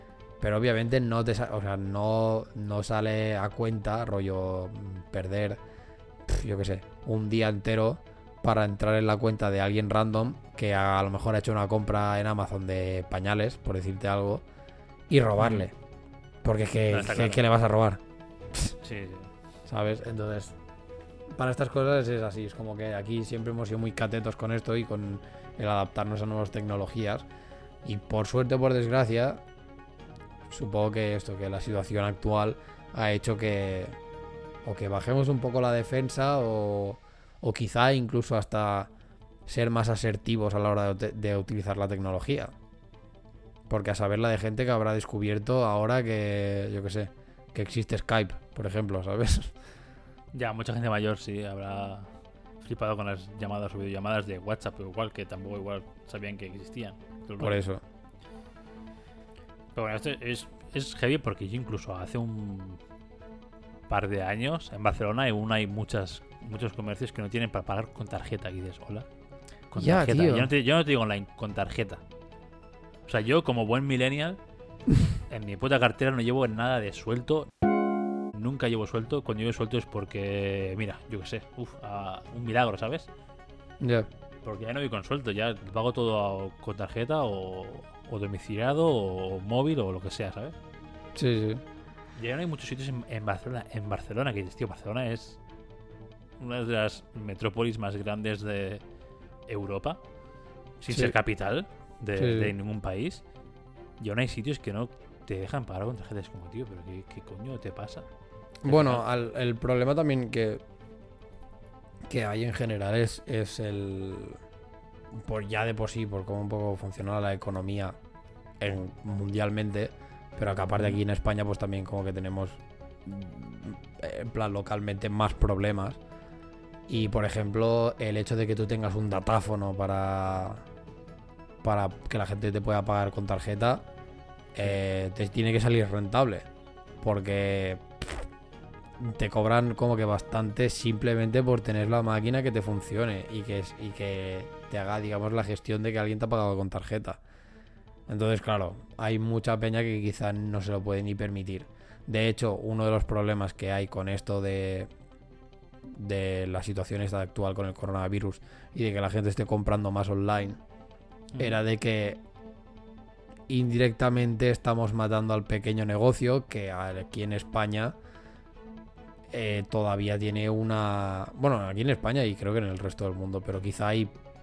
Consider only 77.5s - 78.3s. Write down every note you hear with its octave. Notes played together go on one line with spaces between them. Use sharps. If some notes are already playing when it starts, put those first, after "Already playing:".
G#3 C#4 F4 F5 F#5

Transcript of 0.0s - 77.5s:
Pero obviamente no te o sea, no, no sale a cuenta, rollo, mm, perder, pf, yo qué sé, un día entero para entrar en la cuenta de alguien random que a, a lo mejor ha hecho una compra en Amazon de pañales, por decirte algo, y robarle. Porque es que, No, está que- claro. que le vas a robar, Sí, sí. ¿sabes? Entonces, para estas cosas es así, es como que aquí siempre hemos sido muy catetos con esto y con el adaptarnos a nuevas tecnologías. Y por suerte por desgracia, supongo que esto, que la situación actual ha hecho que o que bajemos un poco la defensa o, o quizá incluso hasta ser más asertivos a la hora de, de utilizar la tecnología. Porque a saber la de gente que habrá descubierto ahora que, yo qué sé, que existe Skype, por ejemplo, ¿sabes? Ya, mucha gente mayor sí habrá flipado con las llamadas o videollamadas de WhatsApp, pero igual que tampoco igual sabían que existían. Por eso. Pero bueno, esto es, es heavy porque yo incluso hace un par de años en Barcelona aún hay muchas, muchos comercios que no tienen para pagar con tarjeta. Y dices, hola. Con Ya, tarjeta. tío. Yo, no te, yo no te digo online, con tarjeta. O sea, yo como buen millennial, en mi puta cartera no llevo nada de suelto.